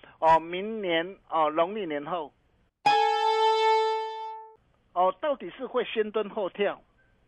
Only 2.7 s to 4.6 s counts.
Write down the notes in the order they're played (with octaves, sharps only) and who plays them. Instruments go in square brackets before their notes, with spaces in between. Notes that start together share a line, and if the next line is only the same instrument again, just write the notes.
[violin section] A4 [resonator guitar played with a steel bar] G#5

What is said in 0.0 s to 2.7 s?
哦、明年啊农历年后，